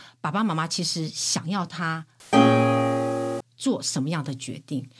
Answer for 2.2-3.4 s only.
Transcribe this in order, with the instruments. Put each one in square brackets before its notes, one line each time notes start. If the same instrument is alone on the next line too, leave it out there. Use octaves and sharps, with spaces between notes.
[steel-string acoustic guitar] A#2 C#4 G#4 G5